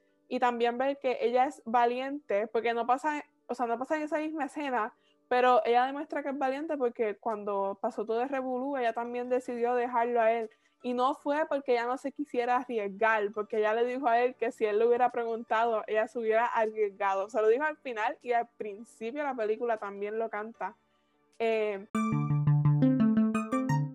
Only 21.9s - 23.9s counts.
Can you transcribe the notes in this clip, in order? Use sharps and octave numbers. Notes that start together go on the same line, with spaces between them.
A3 D6
D3
D3
D3
D3
C4
A3
A3
A3 D#6
C4 D6
D3 A#5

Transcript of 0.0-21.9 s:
Y también ver que ella es valiente, porque no pasa, o sea, no pasa en esa misma escena, pero ella demuestra que es valiente porque cuando pasó todo el revolú, ella también decidió dejarlo a él. Y no fue porque ella no se quisiera arriesgar, porque ella le dijo a él que si él le hubiera preguntado, ella se hubiera arriesgado. Se lo dijo al final y al principio de la película también lo canta. Eh,